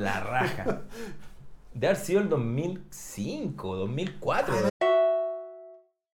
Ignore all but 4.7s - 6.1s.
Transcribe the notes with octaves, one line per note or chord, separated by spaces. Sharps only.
F#4 E5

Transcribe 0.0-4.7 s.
la raja. De haber sido el 2005, 2004, Ah,